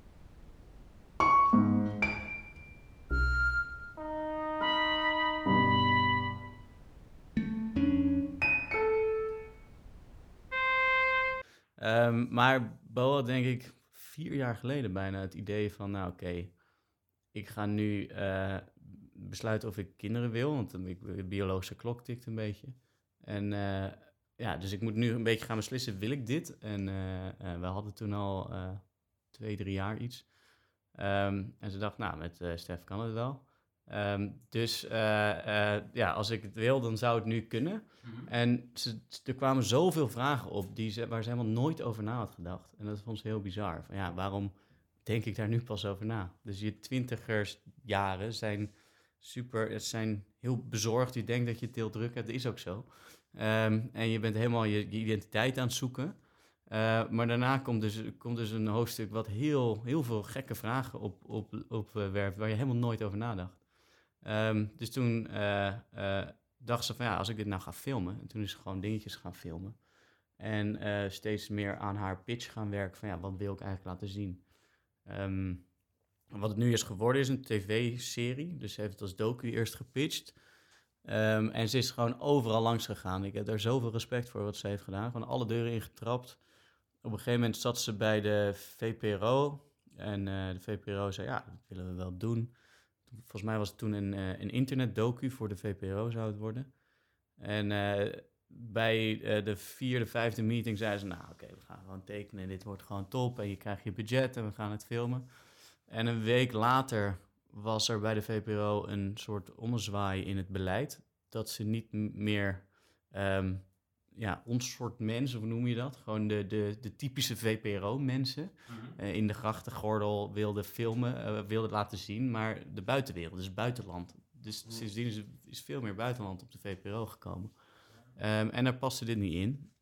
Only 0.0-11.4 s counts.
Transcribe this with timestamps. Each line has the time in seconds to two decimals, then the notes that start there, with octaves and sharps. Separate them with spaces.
1.20 C#6
1.53 G#2
2.02 D7
3.11 B1 F6
3.98 D#4
4.61 B5 C6 F6
5.46 G2 B2 B5
7.37 A3
7.76 F2 C#4 D4
8.42 D#7
8.71 A4 C#7
10.52 C5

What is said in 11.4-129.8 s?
Ehm, maar Bo had denk ik vier jaar geleden bijna het idee van, nou oké, ik ga nu eh, besluiten of ik kinderen wil. Want de biologische klok tikt een beetje. En eh, ja, dus ik moet nu een beetje gaan beslissen, wil ik dit? En eh, eh, we hadden toen al eh, twee, drie jaar iets. Ehm, en ze dacht, nou, met Stef kan het wel. Ehm, dus ja, als ik het wil, dan zou het nu kunnen. En ze, er kwamen zoveel vragen op die ze, waar ze helemaal nooit over na had gedacht. En dat vond ze heel bizar. Van, ja, waarom denk ik daar nu pas over na? Dus je twintigersjaren zijn super, het zijn heel bezorgd. Je denkt dat je het heel druk hebt, dat is ook zo. Ehm, en je bent helemaal je, identiteit aan het zoeken. Eh, maar daarna komt dus, komt dus een hoofdstuk wat heel, heel veel gekke vragen op, op, op eh, waar je helemaal nooit over nadacht. Ehm, dus toen eh, dacht ze van ja, als ik dit nou ga filmen, en toen is ze gewoon dingetjes gaan filmen. En steeds meer aan haar pitch gaan werken van ja, wat wil ik eigenlijk laten zien. Ehm, wat het nu is geworden is een tv-serie, dus ze heeft het als docu eerst gepitcht. Ehm, en ze is gewoon overal langs gegaan. Ik heb daar zoveel respect voor wat ze heeft gedaan. Gewoon alle deuren ingetrapt. Op een gegeven moment zat ze bij de VPRO. En eh, de VPRO zei, ja, dat willen we wel doen. Volgens mij was het toen een, eh, een internetdocu voor de VPRO zou het worden. En eh, bij de vierde, vijfde meeting zei ze, nou oké, we gaan gewoon tekenen. en Dit wordt gewoon top en je krijgt je budget en we gaan het filmen. En een week later was er bij de VPRO een soort ommezwaai in het beleid. Dat ze niet meer ehm, ja, ons soort mensen, hoe noem je dat? Gewoon de, de, de typische VPRO-mensen eh, in de grachtengordel wilden filmen, eh, wilden laten zien, maar de buitenwereld, dus buitenland. Dus sindsdien is, is veel meer buitenland op de VPRO gekomen. Ehm, en daar paste dit niet in.